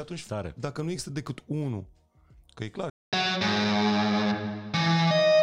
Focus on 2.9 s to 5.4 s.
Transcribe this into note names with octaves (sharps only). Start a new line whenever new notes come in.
F#3
G#2
E3
D#5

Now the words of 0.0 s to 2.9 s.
atunci, Tare. dacă nu există decât unul, că e clar